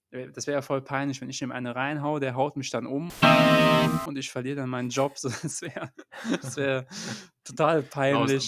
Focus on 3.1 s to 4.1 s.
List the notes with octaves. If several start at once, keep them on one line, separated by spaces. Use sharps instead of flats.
E2 C3 D#3 A#3 C4 D#5 E5 D#6